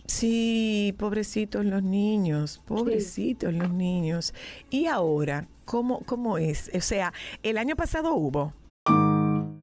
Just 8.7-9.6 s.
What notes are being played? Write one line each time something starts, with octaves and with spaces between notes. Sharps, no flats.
G#2 D#3 D6